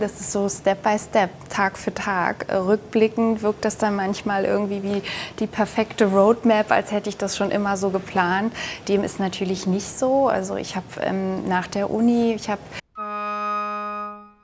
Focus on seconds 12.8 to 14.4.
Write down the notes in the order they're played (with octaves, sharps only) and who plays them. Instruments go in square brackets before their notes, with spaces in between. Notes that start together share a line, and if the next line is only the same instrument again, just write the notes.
[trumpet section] G#3 D#6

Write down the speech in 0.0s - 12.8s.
Das ist so Step by Step, Tag für Tag. Äh, rückblickend wirkt das dann manchmal irgendwie wie die perfekte Roadmap, als hätte ich das schon immer so geplant. Dem ist natürlich nicht so. Also ich habe ähm, nach der Uni, ich habe